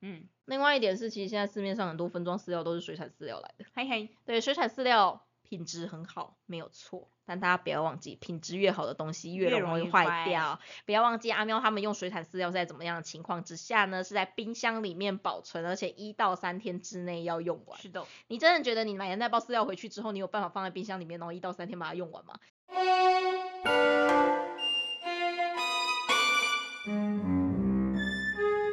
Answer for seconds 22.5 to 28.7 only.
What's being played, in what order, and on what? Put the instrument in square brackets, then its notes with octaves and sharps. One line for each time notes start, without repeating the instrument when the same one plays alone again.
[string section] F#4
[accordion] D4 [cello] B4 [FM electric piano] F#5 F6
[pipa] F3
[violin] F7
F4
B5 D#6
D6 F#6
[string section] G#3
F#2
C2
A6
G#4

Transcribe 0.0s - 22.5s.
嗯，另外一点是，其实现在市面上很多分装饲料都是水产饲料来的，嘿嘿，对，水产饲料品质很好，没有错，但大家不要忘记，品质越好的东西越越容易坏掉。不要忘记阿喵他们用水产饲料在怎么样的情况之下呢？是在冰箱里面保存，而且一到三天之内要用完。是的，你真的觉得你买的那包饲料回去之后，你有办法放在冰箱里面，然后一到三天把它用完吗？